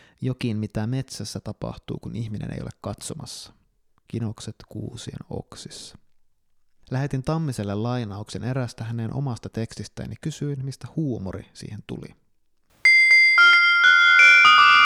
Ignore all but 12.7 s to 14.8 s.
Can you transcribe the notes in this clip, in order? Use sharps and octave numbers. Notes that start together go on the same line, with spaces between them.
C7
C7
F6
C7
F#6
D7
D#6
D6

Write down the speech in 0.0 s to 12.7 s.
jokin, mitä metsässä tapahtuu, kun ihminen ei ole katsomassa. Kinokset kuusien oksissa. Lähetin Tammiselle lainauksen erästä hänen omasta tekstistään ja kysyin, mistä huumori siihen tuli.